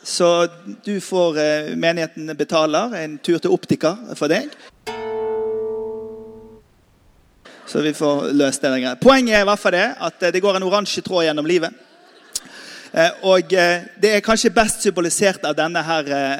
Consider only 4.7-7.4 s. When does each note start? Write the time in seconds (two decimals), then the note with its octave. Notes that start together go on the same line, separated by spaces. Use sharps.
4.87 A2 A#3 A4 F#5